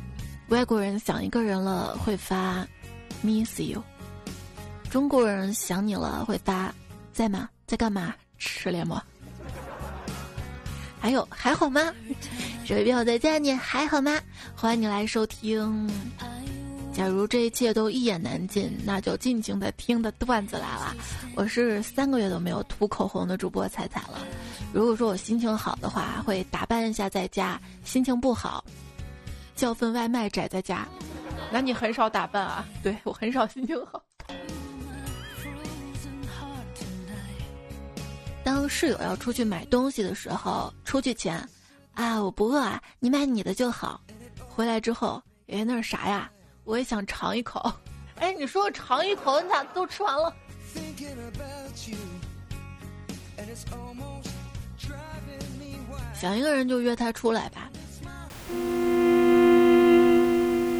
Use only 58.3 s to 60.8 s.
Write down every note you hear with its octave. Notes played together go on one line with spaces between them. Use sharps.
B3 F4